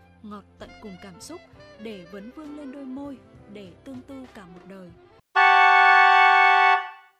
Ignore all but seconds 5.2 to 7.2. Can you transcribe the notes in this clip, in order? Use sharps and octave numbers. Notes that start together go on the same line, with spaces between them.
G4 F#5 A5 C#6